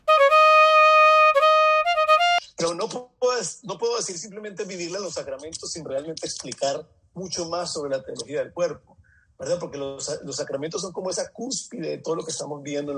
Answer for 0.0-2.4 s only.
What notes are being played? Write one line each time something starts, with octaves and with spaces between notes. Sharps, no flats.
D#5
C#5
D#5
C#5
D#5
F5
D#5
D#5
F5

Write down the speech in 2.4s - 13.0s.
Pero no puedo, no puedo decir simplemente vivirla en los sacramentos sin realmente explicar mucho más sobre la teología del cuerpo, ¿verdad? Porque los, los sacramentos son como esa cúspide de todo lo que estamos viendo en